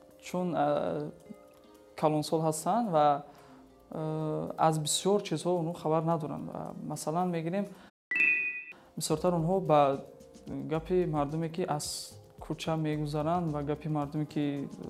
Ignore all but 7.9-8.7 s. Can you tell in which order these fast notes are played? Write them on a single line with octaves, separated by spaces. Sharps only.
B6 E7 D#7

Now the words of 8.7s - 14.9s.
бисёртар онҳо ба гапи мардуме ки аз кӯча мегузаранд ва гапи мардуме ки